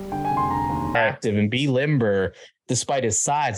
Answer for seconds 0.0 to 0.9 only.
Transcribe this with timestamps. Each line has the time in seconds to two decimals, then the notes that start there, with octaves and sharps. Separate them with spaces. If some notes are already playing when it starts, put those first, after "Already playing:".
Already playing: G3
0.12 D3 G5
0.25 G#5
0.31 F1
0.37 C6
0.50 D3 A#5
0.69 D#2